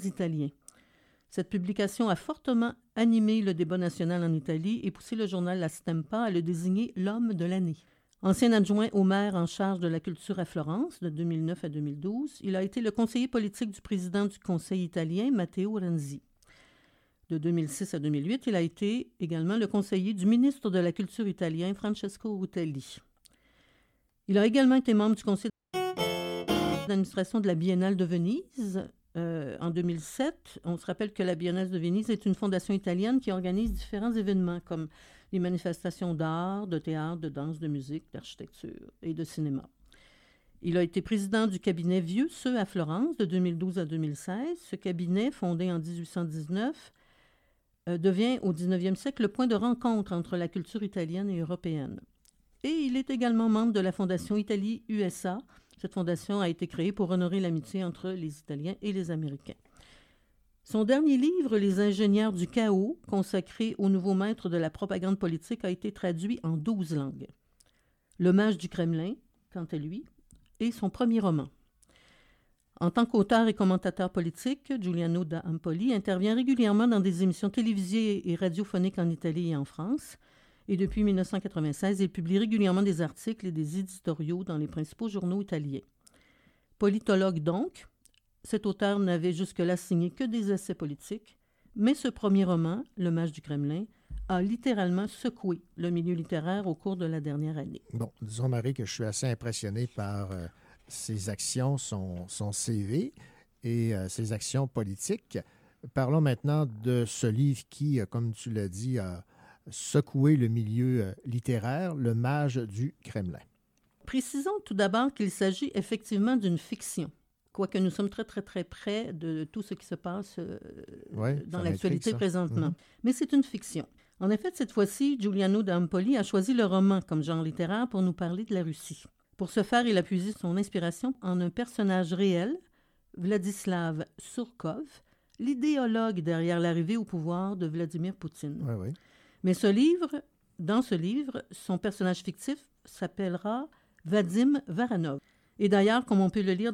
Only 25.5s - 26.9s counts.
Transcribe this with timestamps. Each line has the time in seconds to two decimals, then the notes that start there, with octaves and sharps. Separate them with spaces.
25.74 F#4
25.97 F2 A4 E5
26.48 A#1 D#2 G#3 F4 F5
26.72 C#4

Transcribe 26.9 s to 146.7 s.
d'administration de la Biennale de Venise. Euh, en 2007, on se rappelle que la Biennale de Venise est une fondation italienne qui organise différents événements comme les manifestations d'art, de théâtre, de danse, de musique, d'architecture et de cinéma. Il a été président du cabinet Vieux Ceux à Florence de 2012 à 2016. Ce cabinet, fondé en 1819, euh, devient au 19e siècle le point de rencontre entre la culture italienne et européenne. Et il est également membre de la Fondation Italie-USA. Cette fondation a été créée pour honorer l'amitié entre les Italiens et les Américains. Son dernier livre, Les ingénieurs du chaos, consacré au nouveau maître de la propagande politique, a été traduit en douze langues. Le mage du Kremlin, quant à lui, est son premier roman. En tant qu'auteur et commentateur politique, Giuliano da Ampoli intervient régulièrement dans des émissions télévisées et radiophoniques en Italie et en France. Et depuis 1996, il publie régulièrement des articles et des éditoriaux dans les principaux journaux italiens. Politologue donc, cet auteur n'avait jusque-là signé que des essais politiques, mais ce premier roman, Le Mage du Kremlin, a littéralement secoué le milieu littéraire au cours de la dernière année. Bon, disons, Marie, que je suis assez impressionné par euh, ses actions, son, son CV et euh, ses actions politiques. Parlons maintenant de ce livre qui, euh, comme tu l'as dit, a secoué le milieu littéraire, Le Mage du Kremlin. Précisons tout d'abord qu'il s'agit effectivement d'une fiction, quoique nous sommes très, très, très près de tout ce qui se passe Ouais, dans l'actualité présentement. Mhm. Mais c'est une fiction. En effet, cette fois-ci, Giuliano d'Ampoli a choisi le roman comme genre littéraire pour nous parler de la Russie. Pour ce faire, il a puisé son inspiration en un personnage réel, Vladislav Surkov, l'idéologue derrière l'arrivée au pouvoir de Vladimir Poutine. Mais ce livre, dans ce livre, son personnage fictif s'appellera Vadim Varanov. Et d'ailleurs, comme on peut le lire